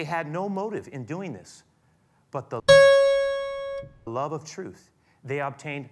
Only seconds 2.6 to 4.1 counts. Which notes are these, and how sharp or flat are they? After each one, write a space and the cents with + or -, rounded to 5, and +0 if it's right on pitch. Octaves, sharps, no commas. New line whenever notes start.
C#5 -10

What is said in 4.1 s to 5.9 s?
love of truth. They obtained